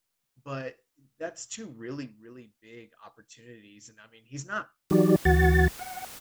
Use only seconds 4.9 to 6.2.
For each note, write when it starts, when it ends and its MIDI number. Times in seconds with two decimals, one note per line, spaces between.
4.91 5.16 52
4.91 5.16 54
4.91 5.16 63
4.91 5.16 66
4.91 5.16 67
4.91 5.16 74
5.25 5.68 38
5.25 5.68 52
5.25 5.68 66
5.25 5.68 78
5.25 5.68 93
5.79 6.05 78